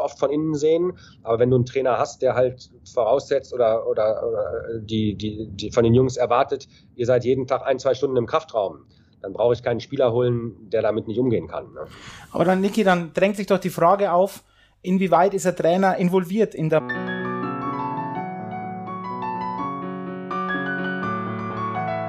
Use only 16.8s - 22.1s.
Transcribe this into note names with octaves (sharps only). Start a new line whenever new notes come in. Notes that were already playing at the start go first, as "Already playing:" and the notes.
Already playing: B2
A6
F#3
G#6
B2
D6
C#3 E6
C#6
C#3
B5
A5
E3
A5
F#3 F#5
A2
F#5
F#3
F#3 C#6
B5
B2
A5
F#3
B5
C#3 C#6
F#3
F#3
F#3 D6
G#6
C#3
F#6
F#3
F#6
A2 D6
A2
D6
A2
C#6
E3 F#5
E5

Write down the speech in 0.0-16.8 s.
oft von innen sehen. Aber wenn du einen Trainer hast, der halt voraussetzt oder, oder, oder die, die, die von den Jungs erwartet, ihr seid jeden Tag ein, zwei Stunden im Kraftraum, dann brauche ich keinen Spieler holen, der damit nicht umgehen kann. Ne? Aber dann, Niki, dann drängt sich doch die Frage auf, inwieweit ist der Trainer involviert in der